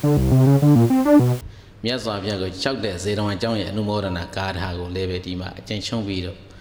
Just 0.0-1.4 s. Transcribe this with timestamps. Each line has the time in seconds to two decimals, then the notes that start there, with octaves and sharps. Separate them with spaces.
0.03 D3
0.17 C2
0.32 C3
0.47 C#3
0.62 D3
0.75 A#2
0.90 C4
1.05 D4
1.19 B2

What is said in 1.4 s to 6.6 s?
မြတ်စွာဘုရားကို၆တဲ့ဇေတဝန်ကျောင်းရဲ့အနုမောဒနာကာထာကိုလည်းပဲဒီမှာအကျဉ်းချုံးပြီးတော့